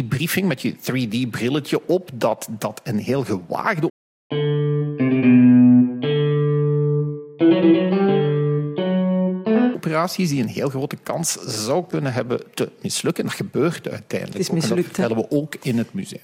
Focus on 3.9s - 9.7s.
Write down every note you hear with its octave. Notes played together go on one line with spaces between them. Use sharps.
D3
C3
C3
B2
D3
E3
F#3
E3
F#3
G3
D3
F#3
A3
B3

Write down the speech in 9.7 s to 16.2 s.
operatie is die een heel grote kans zou kunnen hebben te mislukken. Dat gebeurt uiteindelijk. Het is ook. En mislukt, dat vertellen we ook in het museum.